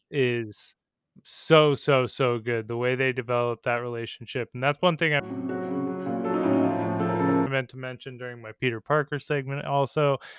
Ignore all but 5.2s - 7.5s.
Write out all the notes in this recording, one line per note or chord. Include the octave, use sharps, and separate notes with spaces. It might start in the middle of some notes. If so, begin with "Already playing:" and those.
Already playing: A2 F#3 F#4
C3
F#3 F#4
C#3
F#3
A#2
F#3 A4
D#4
A2 C#4
D#4
F3 F4
A2
F3 A4
A#4
C#3 A4
A#4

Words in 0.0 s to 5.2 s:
is so so so good the way they developed that relationship and that's one thing i